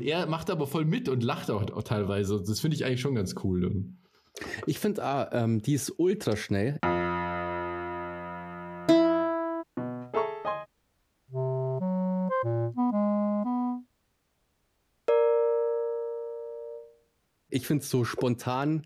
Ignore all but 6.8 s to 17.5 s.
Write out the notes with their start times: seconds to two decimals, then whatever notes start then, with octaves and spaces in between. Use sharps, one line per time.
6.83 F2
8.89 E4
9.77 B2
10.14 G#4 A4 E5 A#5 C#6
10.45 D#5 G#5 C6
11.31 C3
11.81 F#3
12.30 C5
12.44 A#2
12.76 B3
12.92 G#3
13.45 B3
15.08 A#4 D5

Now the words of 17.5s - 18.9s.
Ich finde so spontan